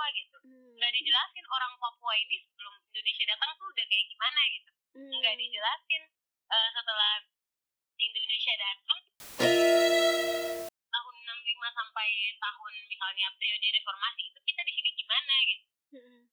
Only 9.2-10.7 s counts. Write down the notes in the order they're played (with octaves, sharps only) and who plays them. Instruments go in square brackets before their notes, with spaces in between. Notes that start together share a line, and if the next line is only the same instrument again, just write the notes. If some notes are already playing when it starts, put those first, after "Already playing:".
[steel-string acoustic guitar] F4 A#4 D#5 [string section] E5